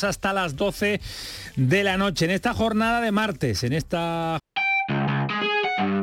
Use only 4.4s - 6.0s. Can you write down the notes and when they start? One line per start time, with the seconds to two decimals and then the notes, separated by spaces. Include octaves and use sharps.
4.57 G5
4.89 C#2
5.08 C#2
5.30 G#3
5.41 G#4
5.64 F#5
5.78 G2